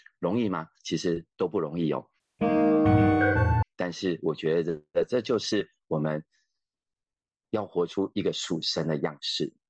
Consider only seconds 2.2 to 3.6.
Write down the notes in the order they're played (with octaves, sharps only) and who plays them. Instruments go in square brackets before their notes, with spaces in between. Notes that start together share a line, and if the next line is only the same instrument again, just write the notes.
[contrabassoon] D#3 [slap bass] G#3 [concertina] A#3
[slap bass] A#1 G2 [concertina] F#5 C#6
[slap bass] G2
[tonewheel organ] B4 C5
[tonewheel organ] F2 A2 [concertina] A5